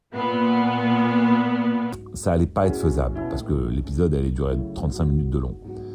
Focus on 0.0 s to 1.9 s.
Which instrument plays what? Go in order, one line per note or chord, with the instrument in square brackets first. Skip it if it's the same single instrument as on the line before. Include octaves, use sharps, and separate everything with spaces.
[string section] A#2 B3